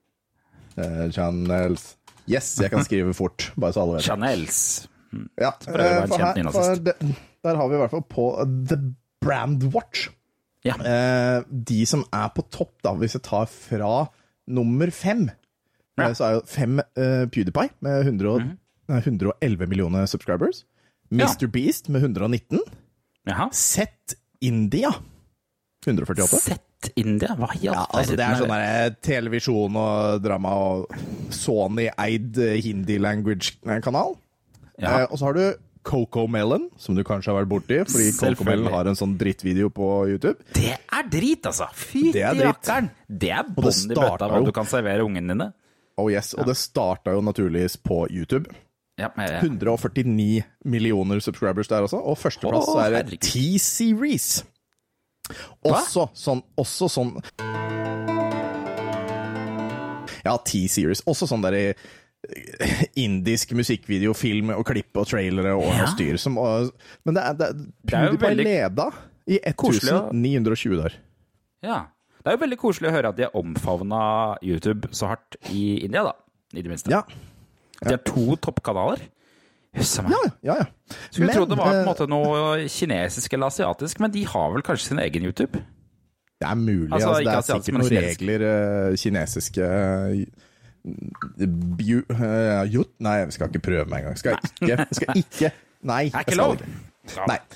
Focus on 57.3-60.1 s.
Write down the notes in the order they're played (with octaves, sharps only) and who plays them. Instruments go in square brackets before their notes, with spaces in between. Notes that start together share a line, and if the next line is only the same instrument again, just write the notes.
[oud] A2
[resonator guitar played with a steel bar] E3
E3
C4
E4
D4
[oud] G2 [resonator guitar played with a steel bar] D4
[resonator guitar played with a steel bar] B3
A3
G3
[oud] A2 [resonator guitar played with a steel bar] A3
[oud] G2
A2
[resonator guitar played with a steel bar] B3
C4
E4
D4
[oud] B2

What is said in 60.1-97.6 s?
Ja, T-Series. Også sånn der eh, indisk musikkvideo, film og klipp og trailere og Ja. styr. Som, men det er, det er, jo PewDiePie veldig leda i 1920 der. ja. Det er jo veldig koselig å høre at de har omfavna YouTube så hardt i India, da. I det minste. Ja, De har to toppkanaler. Jøsse meg. ja, ja. ja. Skulle Men, tro det var på en eh, måte noe kinesisk eller asiatisk, men de har vel kanskje sin egen YouTube? Det er mulig. Altså, Altså, det er sikkert noen regler eh, kinesiske eh, bju, eh, jut, Nei, jeg skal ikke prøve meg engang. Skal jeg ikke. Jeg skal ikke. Nei, jeg skal ikke. Nei.